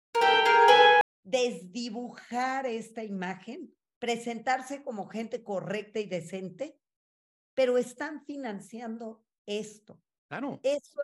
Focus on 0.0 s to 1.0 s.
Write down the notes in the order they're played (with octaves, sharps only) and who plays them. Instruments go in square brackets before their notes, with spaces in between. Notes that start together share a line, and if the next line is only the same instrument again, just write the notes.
[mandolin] A#4
[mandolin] G4 A4 [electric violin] G5
[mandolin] G#4 A#4
[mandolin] A4 B4 [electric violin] G#5